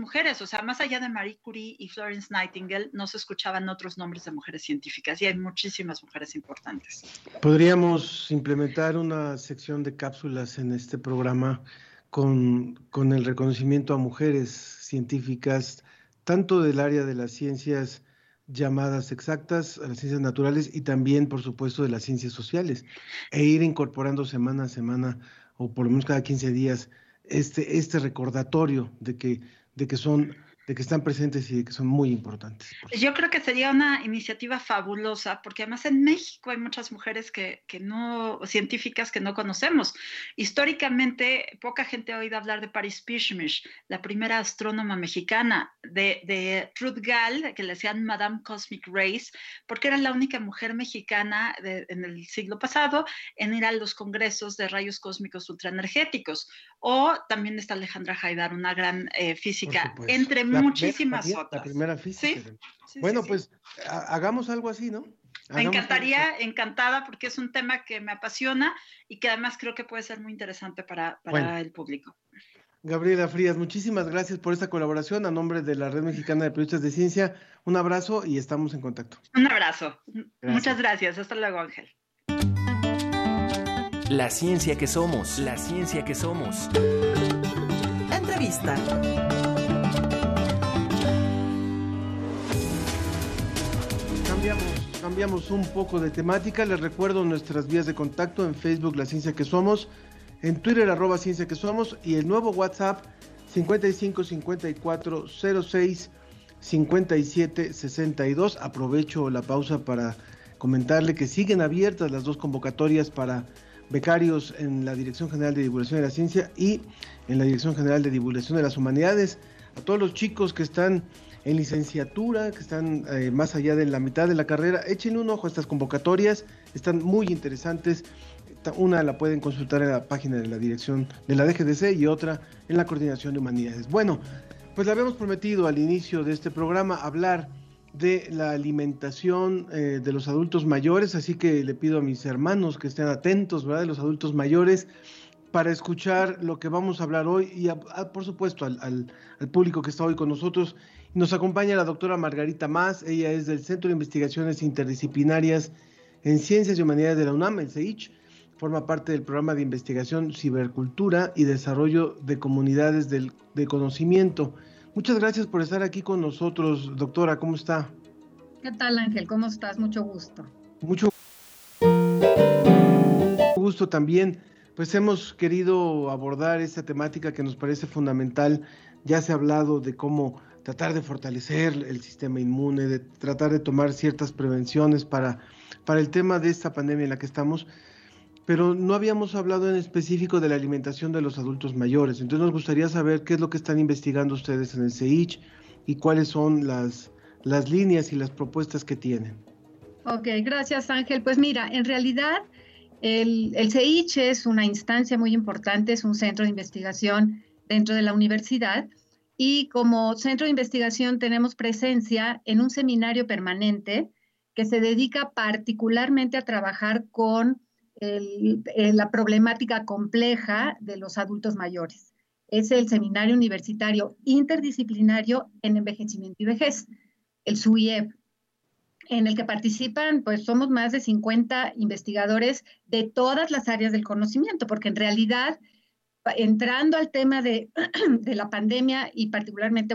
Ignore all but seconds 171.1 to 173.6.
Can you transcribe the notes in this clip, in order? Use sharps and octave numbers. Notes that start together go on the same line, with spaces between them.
F3 A#4
G4 A#4 B4 C#5 D#5 E5
D3 G3 C4 A#4 B4
D3 E3 F3 G3 B3 C#4
G3 F#4 G4
D5 E5 A5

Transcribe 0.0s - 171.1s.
mujeres, o sea, más allá de Marie Curie y Florence Nightingale, no se escuchaban otros nombres de mujeres científicas y hay muchísimas mujeres importantes. Podríamos implementar una sección de cápsulas en este programa con, con el reconocimiento a mujeres científicas, tanto del área de las ciencias llamadas exactas, a las ciencias naturales y también, por supuesto, de las ciencias sociales, e ir incorporando semana a semana o por lo menos cada 15 días este, este recordatorio de que, de que son de que están presentes y de que son muy importantes. Yo creo que sería una iniciativa fabulosa, porque además en México hay muchas mujeres que, que, no, científicas que no conocemos. Históricamente, poca gente ha oído hablar de Paris Pirchmish, la primera astrónoma mexicana, de, de Ruth Gall, que le decían Madame Cosmic Rays, porque era la única mujer mexicana de, en el siglo pasado en ir a los congresos de rayos cósmicos ultraenergéticos. O también está Alejandra Haidar, una gran eh, física, entre muchísimas otras. La primera física. bueno, pues hagamos algo así, ¿no? me encantaría, encantada, porque es un tema que me apasiona y que además creo que puede ser muy interesante para, para el público. Gabriela Frías, muchísimas gracias por esta colaboración a nombre de la Red Mexicana de Periodistas de Ciencia. Un abrazo y estamos en contacto. Un abrazo. Muchas gracias. Hasta luego, Ángel. La ciencia que somos, la ciencia que somos. Entrevista. Cambiamos, un poco de temática. Les recuerdo nuestras vías de contacto en Facebook La Ciencia que Somos, en Twitter arroba Ciencia que Somos y el nuevo WhatsApp 55 54 06 57 62. Aprovecho la pausa para comentarle que siguen abiertas las dos convocatorias para becarios en la Dirección General de Divulgación de la Ciencia y en la Dirección General de Divulgación de las Humanidades. A todos los chicos que están en licenciatura, que están eh, más allá de la mitad de la carrera, echen un ojo a estas convocatorias, están muy interesantes. Una la pueden consultar en la página de la dirección de la DGDC y otra en la coordinación de humanidades. Bueno, pues le habíamos prometido al inicio de este programa hablar de la alimentación eh, de los adultos mayores, así que le pido a mis hermanos que estén atentos, ¿verdad? De los adultos mayores para escuchar lo que vamos a hablar hoy y por supuesto al, al, público que está hoy con nosotros nos acompaña la doctora Margarita Más, ella es del Centro de Investigaciones Interdisciplinarias en Ciencias y Humanidades de la UNAM, el CEICH, forma parte del programa de investigación Cibercultura y Desarrollo de Comunidades del, de Conocimiento. Muchas gracias por estar aquí con nosotros, doctora, ¿cómo está? ¿Qué tal Ángel? ¿Cómo estás? Mucho gusto. Mucho